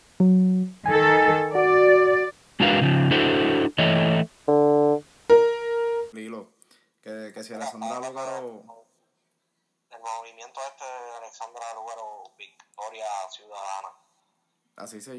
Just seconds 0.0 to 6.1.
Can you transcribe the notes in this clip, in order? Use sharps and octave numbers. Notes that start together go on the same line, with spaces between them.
F#3
D#3 A4 G#5
F#4 D5
G#3 D4 F#4 A#4 B4 F5
C#3 F3
D4 E4 F#4 A4 C5
E3 A3 C#5 D#5
D3
A#4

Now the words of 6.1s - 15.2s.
el hilo. Que, que si Alessandra Lugaro. el movimiento este de Alexandra Lugaro Victoria Ciudadana Así se